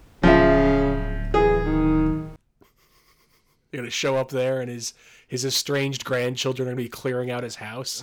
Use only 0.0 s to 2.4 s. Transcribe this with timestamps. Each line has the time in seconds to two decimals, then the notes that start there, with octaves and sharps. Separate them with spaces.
0.23 D1 C#3 F3 E5
1.34 E3 G#4
1.65 D#3